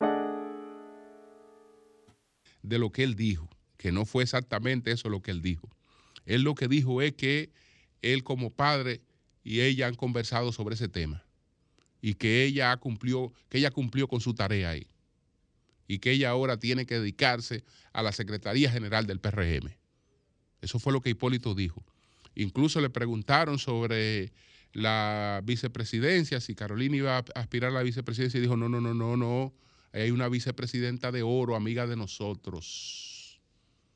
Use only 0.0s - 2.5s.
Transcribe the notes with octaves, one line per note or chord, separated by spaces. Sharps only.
A3 D4 G#4 D5 D#5 F#5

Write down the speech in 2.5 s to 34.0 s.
de lo que él dijo, que no fue exactamente eso lo que él dijo. Él lo que dijo es que él como padre y ella han conversado sobre ese tema y que ella cumplió, que ella cumplió con su tarea ahí y que ella ahora tiene que dedicarse a la Secretaría General del PRM. Eso fue lo que Hipólito dijo. Incluso le preguntaron sobre la vicepresidencia, si Carolina iba a aspirar a la vicepresidencia, y dijo, no, no, no, no, no, hay una vicepresidenta de oro, amiga de nosotros,